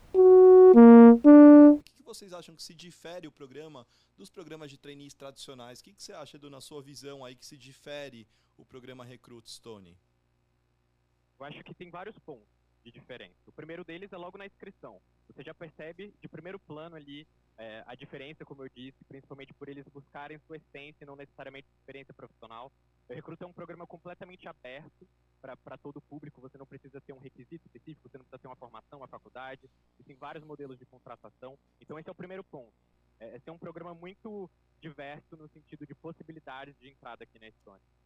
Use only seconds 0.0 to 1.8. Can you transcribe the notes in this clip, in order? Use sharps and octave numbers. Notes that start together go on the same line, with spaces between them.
F#4
A#3
D4